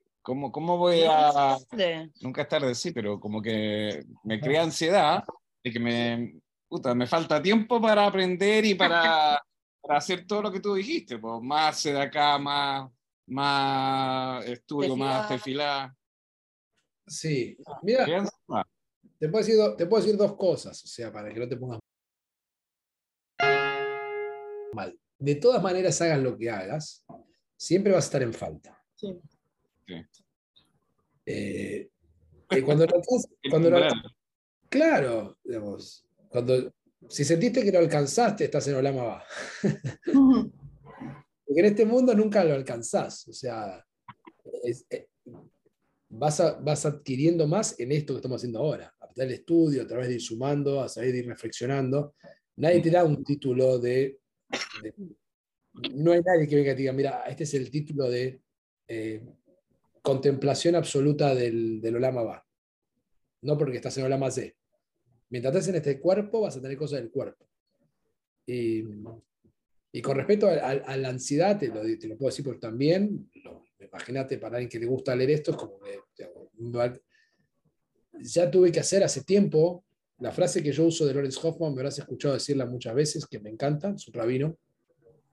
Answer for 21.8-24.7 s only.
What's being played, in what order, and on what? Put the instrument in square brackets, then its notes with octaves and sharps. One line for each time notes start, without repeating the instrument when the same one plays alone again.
[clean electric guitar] G#4 F5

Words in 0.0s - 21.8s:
¿cómo, ¿Cómo voy a...? Nunca es tarde, sí, pero como que me crea ansiedad de que me, puta, me falta tiempo para aprender y para, para hacer todo lo que tú dijiste, pues, más de acá, más, más estudio, más tefilá. Sí, mira, te puedo, decir, te puedo decir dos cosas, o sea, para que no te pongas